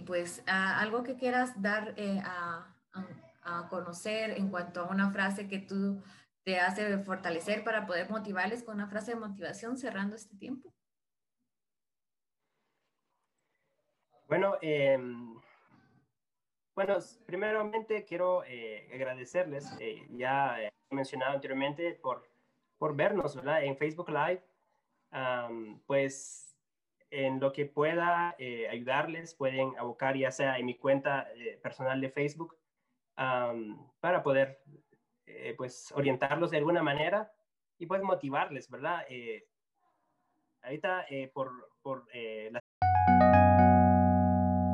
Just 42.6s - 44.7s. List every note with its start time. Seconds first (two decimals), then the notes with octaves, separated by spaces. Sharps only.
42.82 F#2 F#5
42.95 G#5
43.08 F#3 B3 F#5
43.21 D#5
43.33 F#2 G#5
43.58 F#3 B3 F#5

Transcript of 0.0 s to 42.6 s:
pues algo que quieras dar eh, a, a, conocer en cuanto a una frase que tú te hace fortalecer para poder motivarles con una frase de motivación cerrando este tiempo. Bueno, eh, bueno, primeramente quiero eh, agradecerles, eh, ya he mencionado anteriormente, por, por vernos ¿verdad? en Facebook Live. pues en lo que pueda eh, ayudarles, pueden abocar ya sea en mi cuenta personal de Facebook para poder pues orientarlos de alguna manera y pues motivarles, ¿verdad? ahorita por, por la